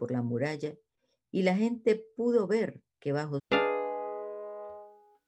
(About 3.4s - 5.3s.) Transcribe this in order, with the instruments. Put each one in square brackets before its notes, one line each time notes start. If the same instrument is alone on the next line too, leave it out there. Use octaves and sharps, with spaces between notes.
[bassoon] G#3 [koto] D4 F5 [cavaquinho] G#4 [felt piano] B4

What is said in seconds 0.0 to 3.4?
por la muralla y la gente pudo ver que bajo